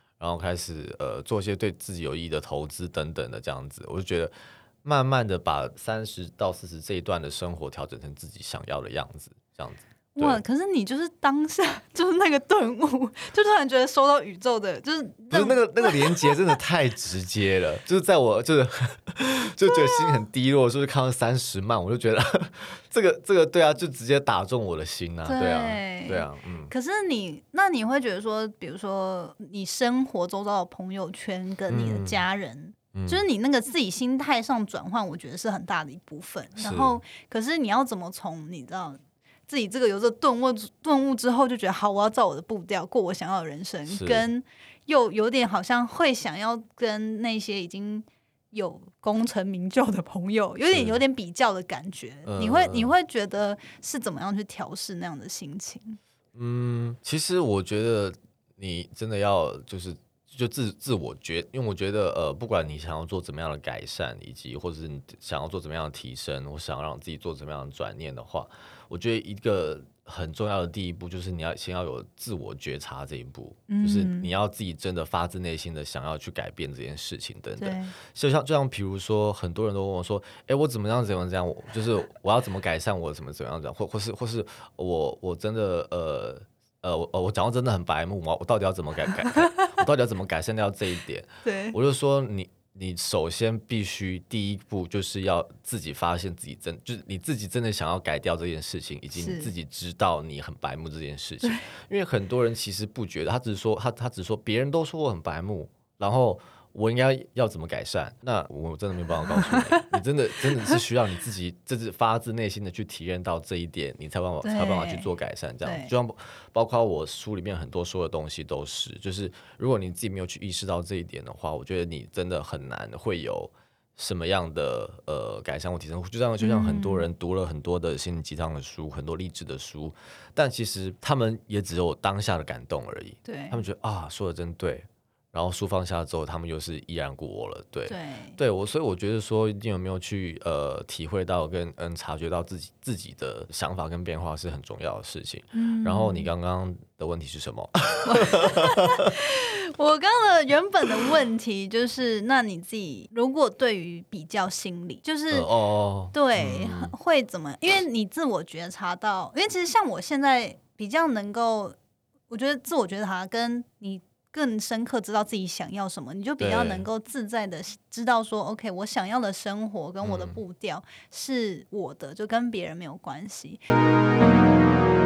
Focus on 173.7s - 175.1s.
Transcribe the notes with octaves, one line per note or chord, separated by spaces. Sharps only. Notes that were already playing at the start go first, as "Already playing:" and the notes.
Already playing: B2 G#3 D#4 A#4
E2 B2 F#3 A#3 D#4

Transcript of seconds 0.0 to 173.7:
然后开始呃做一些对自己有意义的投资等等的这样子，我就觉得慢慢的把三十到四十这一段的生活调整成自己想要的样子，这样子。哇！可是你就是当下就是那个顿悟，就突然觉得收到宇宙的，就是不是那个那个连接真的太直接了。就是在我就是就觉得心很低落，就是看到三十万，我就觉得这个这个对啊，就直接打中我的心啊！对啊，对啊，嗯。可是你那你会觉得说，比如说你生活周遭的朋友圈跟你的家人，就是你那个自己心态上转换，我觉得是很大的一部分。然后，可是你要怎么从你知道？自己这个有着顿悟顿悟之后，就觉得好，我要照我的步调过我想要的人生，跟又有点好像会想要跟那些已经有功成名就的朋友，有点有点比较的感觉。你会你会觉得是怎么样去调试那样的心情？嗯，其实我觉得你真的要就是就自自我觉，因为我觉得呃，不管你想要做怎么样的改善，以及或者是你想要做怎么样的提升，我想要让自己做怎么样的转念的话。我觉得一个很重要的第一步就是你要先要有自我觉察这一步，就是你要自己真的发自内心的想要去改变这件事情等等。就像就像比如说，很多人都问我说：“哎，我怎么样怎么样？这样，就是我要怎么改善我怎么怎么样？怎样，或或是或是我我真的呃呃我我讲话真的很白目吗？我到底要怎么改改？我到底要怎么改善掉这一点？对我就说你。”你首先必须第一步就是要自己发现自己真就是你自己真的想要改掉这件事情，以及你自己知道你很白目这件事情。因为很多人其实不觉得，他只是说他他只说别人都说我很白目，然后。我应该要怎么改善？那我真的没办法告诉你， 你真的真的是需要你自己，这是发自内心的去体验到这一点，你才办法才办法去做改善。这样，就像包括我书里面很多说的东西都是，就是如果你自己没有去意识到这一点的话，我觉得你真的很难会有什么样的呃改善或提升。就像就像很多人读了很多的心灵鸡汤的书，很多励志的书，但其实他们也只有当下的感动而已。对他们觉得啊，说的真对。然后书放下之后，他们又是依然故我了，对，对，对我，所以我觉得说，你有没有去呃体会到跟嗯察觉到自己自己的想法跟变化是很重要的事情。嗯，然后你刚刚的问题是什么？我刚刚的原本的问题就是，那你自己如果对于比较心理，就是哦，对，会怎么？因为你自我觉察到，因为其实像我现在比较能够，我觉得自我觉察跟你。更深刻知道自己想要什么，你就比较能够自在的知道说，OK，我想要的生活跟我的步调是我的，就跟别人没有关系。